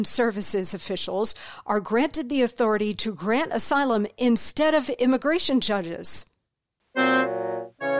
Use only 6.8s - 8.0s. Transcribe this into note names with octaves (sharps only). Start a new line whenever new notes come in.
A#2 F#3 C4 C5
C#3 E3 C#4 C#5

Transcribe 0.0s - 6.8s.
services officials are granted the authority to grant asylum instead of immigration judges.